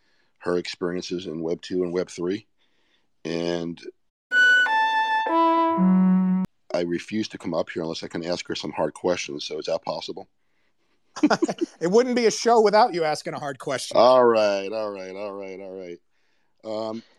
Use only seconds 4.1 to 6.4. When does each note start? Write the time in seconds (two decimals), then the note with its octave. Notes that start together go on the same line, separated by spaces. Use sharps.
4.33 F#6
4.69 A5
5.29 E4
5.73 F#3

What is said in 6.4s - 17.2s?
I refuse to come up here unless I can ask her some hard questions. So is that possible? it wouldn't be a show without you asking a hard question. All right, all right, all right, all right. Um,